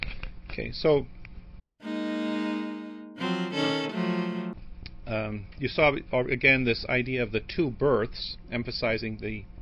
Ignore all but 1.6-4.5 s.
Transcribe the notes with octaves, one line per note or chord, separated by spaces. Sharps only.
G#3 A#3 D#4
F3 F#3 C4
D#3 C#4 A4
F3 F#3 A3